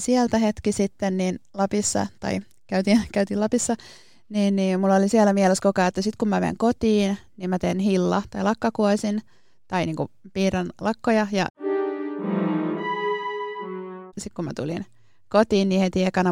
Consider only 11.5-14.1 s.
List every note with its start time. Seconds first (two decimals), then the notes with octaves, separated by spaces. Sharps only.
11.60 D4 D#4 G4 G#4
12.19 E3 F3 G3 A3 D#4
12.78 G#4 B5
13.61 F#3